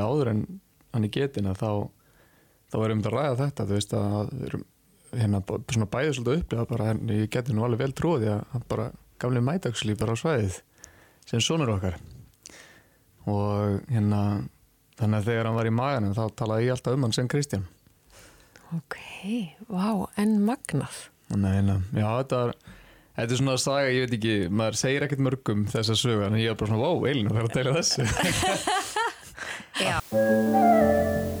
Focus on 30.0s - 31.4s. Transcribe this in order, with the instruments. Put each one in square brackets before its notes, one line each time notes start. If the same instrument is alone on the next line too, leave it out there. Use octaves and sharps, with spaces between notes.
[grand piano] A2 [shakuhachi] C#5
[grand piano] A3
D4
[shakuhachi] G5
[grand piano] A3 [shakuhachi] F5
[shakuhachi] E5
[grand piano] F1 [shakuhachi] D5
[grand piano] F1
F1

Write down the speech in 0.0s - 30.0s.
ég áður en hann í getin að þá þá erum við að ræða þetta þú veist að við erum hérna svona bæðið svolítið upplifa bara en ég geti nú alveg vel trúið að hann bara gamli mætakslíf bara á svæðið sem sonur okkar og hérna þannig að þegar hann var í maganum þá talaði ég alltaf um hann sem Kristján Ok, vá, en magnað. Að hérna, já þetta er Þetta er svona að saga, ég veit ekki, maður segir ekkert mörgum þessa sögu, en ég er bara svona, wow, Eilin, það er að deila þessu. Já,